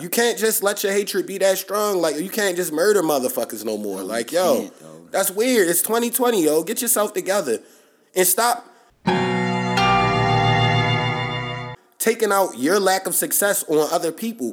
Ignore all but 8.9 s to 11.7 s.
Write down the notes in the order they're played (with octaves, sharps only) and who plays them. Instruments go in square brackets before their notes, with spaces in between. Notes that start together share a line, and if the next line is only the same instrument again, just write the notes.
[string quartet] B2 F5 [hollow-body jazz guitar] F#3 G5 G#5
[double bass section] A#1 D#3 [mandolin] G4 F6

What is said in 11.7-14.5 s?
taking out your lack of success on other people.